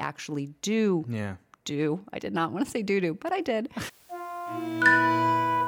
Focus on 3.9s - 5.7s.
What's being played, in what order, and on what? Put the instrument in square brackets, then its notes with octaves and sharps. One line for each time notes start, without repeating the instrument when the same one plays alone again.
[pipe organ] F4
[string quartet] A#2 E4
[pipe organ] B4 [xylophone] F#6 A6